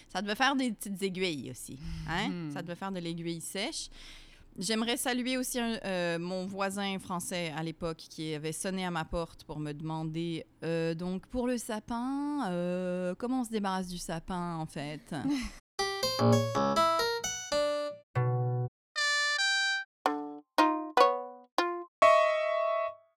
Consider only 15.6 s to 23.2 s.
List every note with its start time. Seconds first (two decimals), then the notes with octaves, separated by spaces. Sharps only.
15.79 G4
16.03 C5
16.19 A#1
16.33 C#5
16.55 C#2
16.76 E4
16.99 A#4
17.24 F#5
17.52 D4
18.15 B2
18.96 D5
19.38 G5
20.06 D3
20.58 D#4 F4
20.97 B3 C#5
21.58 F4
22.02 D#5 E5 C#6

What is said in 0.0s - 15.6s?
Ça devait faire des petites aiguilles aussi. Hein? Mhm. Ça devait faire de l'aiguille sèche. J'aimerais saluer aussi un- euh, mon voisin français à l'époque qui avait sonné à ma porte pour me demander euh, donc pour le sapin, euh, comment on se débarrasse du sapin en fait?